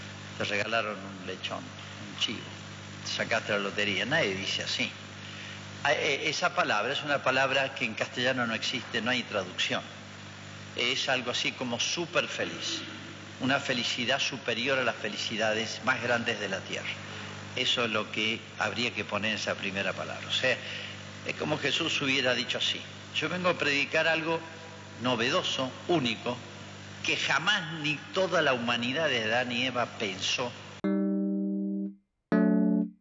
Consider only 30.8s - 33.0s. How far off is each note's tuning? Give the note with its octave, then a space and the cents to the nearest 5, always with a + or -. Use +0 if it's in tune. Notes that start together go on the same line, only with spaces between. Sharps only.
G3 +0 D#4 +0
F#3 -5 A3 +0 D4 -40